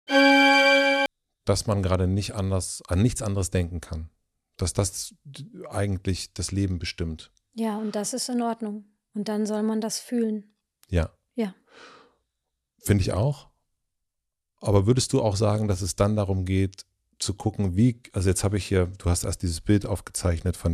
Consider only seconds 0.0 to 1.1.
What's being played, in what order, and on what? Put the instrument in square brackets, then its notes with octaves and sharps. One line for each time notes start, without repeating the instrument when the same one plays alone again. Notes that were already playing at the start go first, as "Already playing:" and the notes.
[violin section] C#4 G6 D7